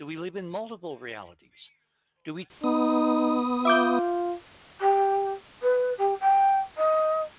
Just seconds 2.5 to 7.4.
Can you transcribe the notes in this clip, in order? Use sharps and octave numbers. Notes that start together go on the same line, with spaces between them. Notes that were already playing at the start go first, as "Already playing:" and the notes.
B3 D#4 D#6
F4 E5 D6 G6
G4
B4
G4
G5
D#5